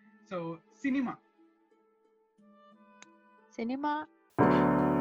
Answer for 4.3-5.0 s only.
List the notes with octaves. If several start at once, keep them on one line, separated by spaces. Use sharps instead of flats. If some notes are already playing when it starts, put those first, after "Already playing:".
D2 D3 F#3 B3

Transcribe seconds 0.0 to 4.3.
so cinema cinema